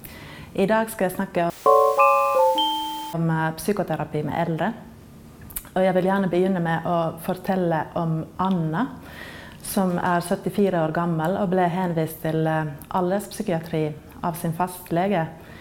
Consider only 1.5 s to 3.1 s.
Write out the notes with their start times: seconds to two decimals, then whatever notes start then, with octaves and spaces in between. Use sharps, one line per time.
1.66 A4 C#5 D5 F#5 C6 C#6
1.97 C#5 G#5 C6 D6 D#7 E7
2.35 C5 A5
2.55 D#4 A5 G7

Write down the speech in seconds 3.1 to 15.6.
om eh, psykoterapi med eldre. Og jeg vil gjerne begynne med å fortelle om Anna, som er 74 år gammel og ble henvist til eh, alderspsykiatri av sin fastlege